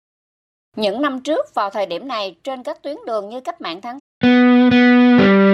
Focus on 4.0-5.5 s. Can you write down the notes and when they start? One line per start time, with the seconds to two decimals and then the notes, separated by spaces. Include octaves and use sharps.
4.23 B3
4.71 B3
5.18 G3